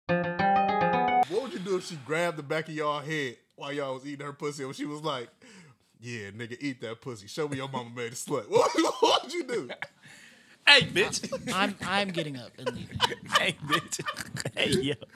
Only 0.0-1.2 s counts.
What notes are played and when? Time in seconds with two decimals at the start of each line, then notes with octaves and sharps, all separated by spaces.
0.09 F3
0.23 F3
0.39 G3
0.56 D#5
0.68 G#4
0.81 F3
0.93 B3
1.08 F#5